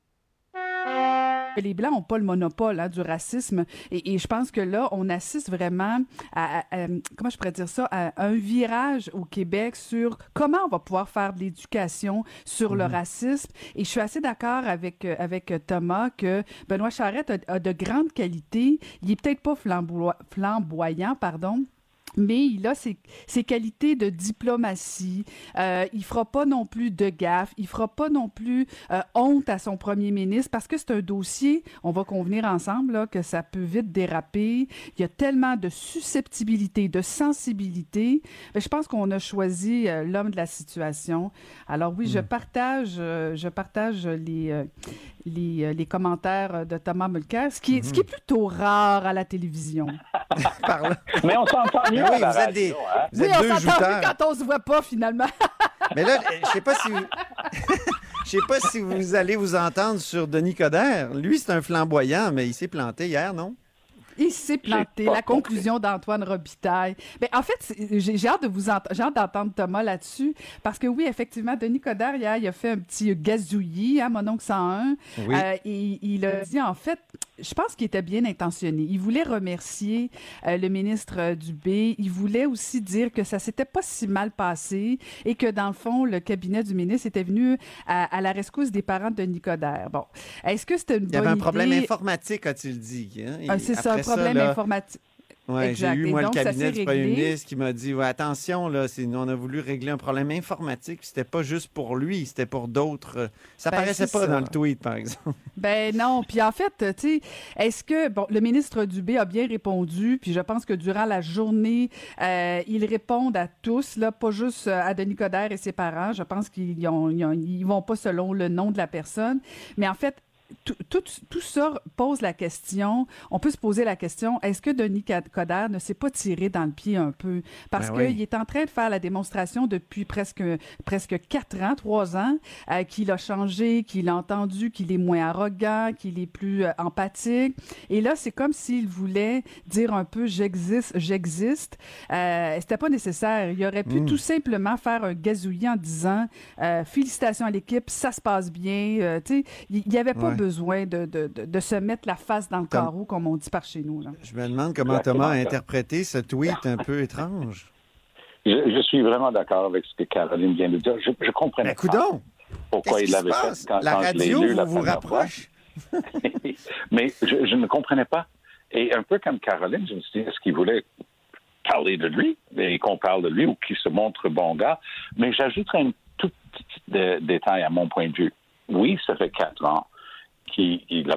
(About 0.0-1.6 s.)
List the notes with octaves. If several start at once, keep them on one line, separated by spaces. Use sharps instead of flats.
F#4
C4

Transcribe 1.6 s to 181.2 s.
les Blancs n'ont pas le monopole hein, du racisme. Et, et, je pense que là, on assiste vraiment à, à, comment je pourrais dire ça, à un virage au Québec sur comment on va pouvoir faire de l'éducation sur le mhm. racisme. Et je suis assez d'accord avec, avec Thomas que Benoît Charette a, a de grandes qualités. Il est peut-être pas flamboyant, pardon, mais il a ses, ses, qualités de diplomatie. Euh, il fera pas non plus de gaffe. Il fera pas non plus euh, honte à son premier ministre parce que c'est un dossier, on va convenir ensemble, là, que ça peut vite déraper. Il y a tellement de susceptibilité, de sensibilité. Mais je pense qu'on a choisi euh, l'homme de la situation. Alors oui, je hmm. partage, euh, je partage les, euh, les, les, commentaires de Thomas Mulcair, ce qui, est, ce qui est hmm. plutôt rare à la télévision. Mais on s'entend mieux oui, vous êtes des, hein? vous êtes oui, on s'entend mieux quand on se voit pas, finalement. Mais là, je sais pas si je sais pas si vous allez vous entendre sur Denis Coderre. Lui, c'est un flamboyant, mais il s'est planté hier, non? Il s'est planté. La conclusion d'Antoine Robitaille. Mais ben, en fait, j'ai hâte de vous j'ai hâte d'entendre Thomas là-dessus parce que oui, effectivement, Denis Coderre hier, il a fait un petit gazouillis, hein, mon oncle 101. Oui. Euh, et il a dit en fait, je pense qu'il était bien intentionné. Il voulait remercier euh, le ministre euh, Dubé. Il voulait aussi dire que ça s'était pas si mal passé et que dans le fond, le cabinet du ministre était venu à, la rescousse des parents de Nicodère. Bon, est-ce que c'était une bonne idée? Il y avait un problème informatique, a-t-il dit. Hein? Ah, c'est ça, un problème informatique. Oui, j'ai eu, moi, le cabinet du premier ministre qui m'a dit ouais, attention, là, on a voulu régler un problème informatique. C'était pas juste pour lui, c'était pour d'autres. Ça ben, paraissait pas dans le tweet, par exemple. Ben non. Puis en fait, tu sais, est-ce que, bon, le ministre Dubé a bien répondu, puis je pense que durant la journée, euh, ils répondent à tous, là, pas juste euh, à Denis Coderre et ses parents. Je pense qu'ils ils vont pas selon le nom de la personne. Mais en fait, tout, tout, tout, ça pose la question, on peut se poser la question, est-ce que Denis Coderre ne s'est pas tiré dans le pied un peu? Parce ben qu'il est en train de faire la démonstration depuis presque, presque quatre ans, trois ans, euh, qu'il a changé, qu'il a entendu, qu'il est moins arrogant, qu'il est plus euh, empathique. Et là, c'est comme s'il voulait dire un peu j'existe, j'existe. Euh, C'était pas nécessaire. Il aurait pu mm. tout simplement faire un gazouillis en disant euh, félicitations à l'équipe, ça se passe bien. tu sais, il n'y avait pas besoin de, de, de, se mettre la face dans le carreau, comme on dit par chez nous. Là. Je me demande comment Thomas a interprété ce tweet un peu étrange. Je, suis vraiment d'accord avec ce que Caroline vient de dire. Je, je comprends pas pourquoi il l'avait fait. Quand, la radio vous, vous rapproche. Mais je, je, ne comprenais pas. Et un peu comme Caroline, je me suis dit, est-ce qu'il voulait parler de lui et qu'on parle de lui ou qu'il se montre bon gars? Mais j'ajouterai un tout petit détail à mon point de vue. Oui, ça fait quatre ans qu'il a